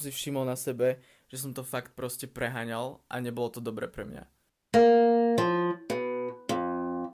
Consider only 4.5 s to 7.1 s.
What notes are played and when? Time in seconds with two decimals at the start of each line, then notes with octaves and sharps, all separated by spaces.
4.74 A#3
5.38 F3
5.90 B2
6.49 F2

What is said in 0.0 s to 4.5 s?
som si všimol na sebe, že som to fakt proste preháňal a nebolo to dobre pre mňa.